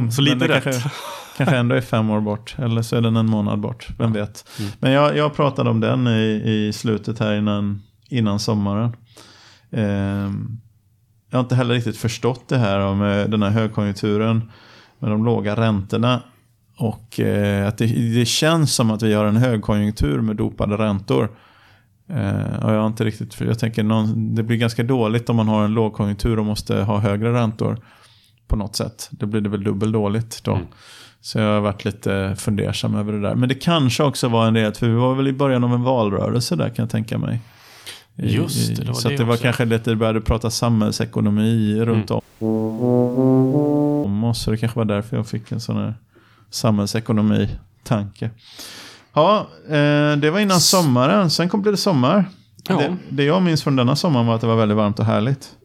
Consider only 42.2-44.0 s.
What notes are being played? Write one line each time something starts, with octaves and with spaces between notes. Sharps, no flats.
A2
B2
C3
D3